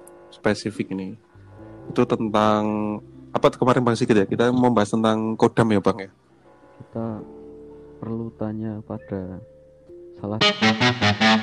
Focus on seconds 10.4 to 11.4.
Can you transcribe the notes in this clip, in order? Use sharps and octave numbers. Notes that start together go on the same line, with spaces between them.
G#3
A2
B2
G#2
A2